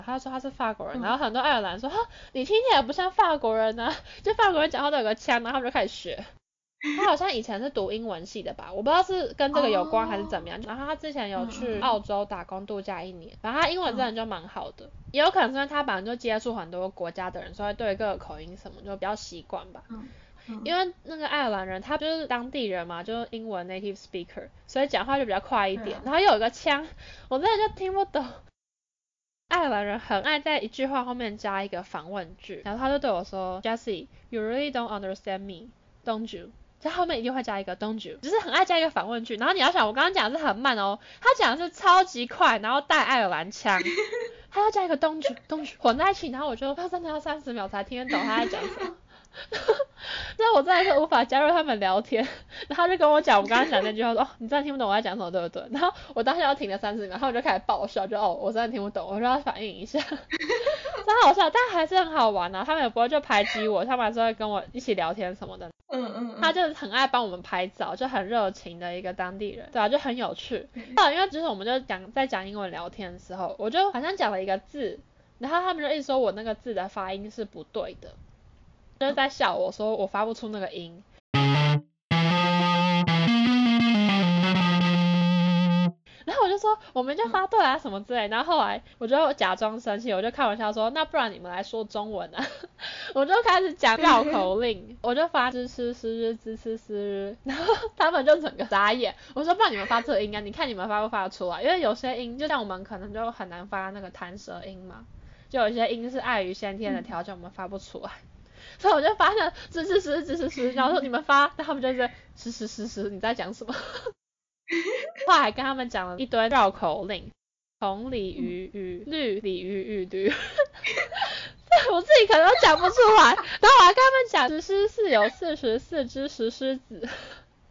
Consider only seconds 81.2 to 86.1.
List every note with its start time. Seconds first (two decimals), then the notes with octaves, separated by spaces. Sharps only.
81.35 C#3
81.55 D3
82.11 E3
82.31 F3
83.08 E3
83.27 A#3
83.47 B3
83.66 A#3
83.80 A#3
83.94 G#3
84.09 G3
84.23 F3
84.43 F#3
84.55 F#3
84.61 F3
84.81 F3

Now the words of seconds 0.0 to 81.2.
他说他是法国人，嗯、然后很多爱尔兰说哈，你听起来不像法国人啊，就法国人讲话都有个腔，然后他们就开始学。他好像以前是读英文系的吧，我不知道是跟这个有关还是怎么样。Oh. 然后他之前有去澳洲打工度假一年，然后他英文真的就蛮好的，也有可能是因为他本来就接触很多国家的人，所以对各个口音什么就比较习惯吧。因为那个爱尔兰人他就是当地人嘛，就是英文 native speaker，所以讲话就比较快一点。然后又有一个腔，我真的就听不懂。爱尔兰人很爱在一句话后面加一个反问句，然后他就对我说：“Jessie，you really don't understand me，don't you？” 在后面一定会加一个 don't you，只是很爱加一个反问句。然后你要想，我刚刚讲的是很慢哦，他讲的是超级快，然后带爱尔兰腔，他要加一个 don't you，don't you 混在一起，然后我就他真的要三十秒才听得懂他在讲什么。那我真的是无法加入他们聊天，然 后他就跟我讲，我刚刚讲那句话说，哦，你真的听不懂我在讲什么，对不对？然后我当时要停了三十秒，然后我就开始爆笑，就哦，我真的听不懂，我说要反应一下， 真好笑，但还是很好玩啊。他们也不会就排挤我，他们还是会跟我一起聊天什么的。嗯嗯，嗯，他就是很爱帮我们拍照，就很热情的一个当地人，对啊，就很有趣。啊，因为就是我们就讲在讲英文聊天的时候，我就好像讲了一个字，然后他们就一直说我那个字的发音是不对的。就是在笑我说我发不出那个音，